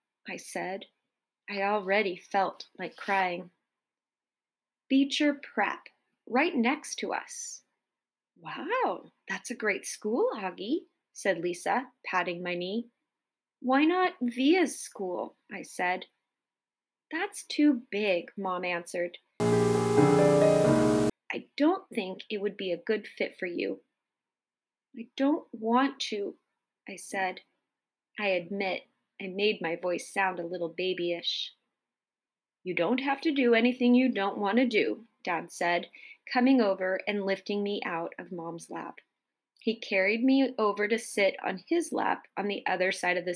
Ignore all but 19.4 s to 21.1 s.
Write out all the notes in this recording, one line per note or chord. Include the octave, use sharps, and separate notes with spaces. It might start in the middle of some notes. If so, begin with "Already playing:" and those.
Already playing: A#1 A#2 F3 G#4
G4
G#4
F2 D3 G3 G#4
D5
D#5
C2 A#2 G#3 D#4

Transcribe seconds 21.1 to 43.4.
I don't think it would be a good fit for you. I don't want to, I said. I admit I made my voice sound a little babyish. You don't have to do anything you don't want to do, Dad said, coming over and lifting me out of Mom's lap. He carried me over to sit on his lap on the other side of the